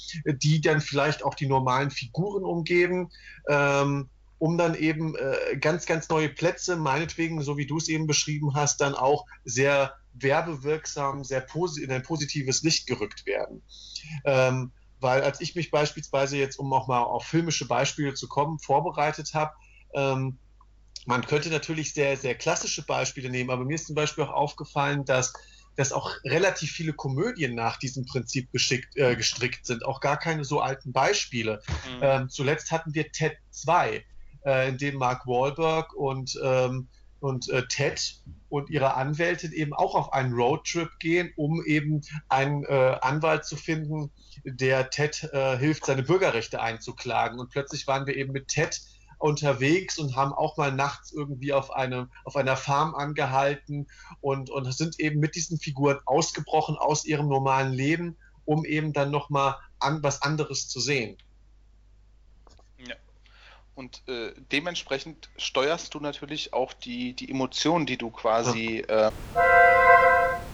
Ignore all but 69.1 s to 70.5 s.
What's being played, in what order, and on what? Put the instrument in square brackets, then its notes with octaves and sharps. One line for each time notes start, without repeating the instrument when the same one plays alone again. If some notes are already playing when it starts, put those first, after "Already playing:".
[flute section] B4 C5 F5 E6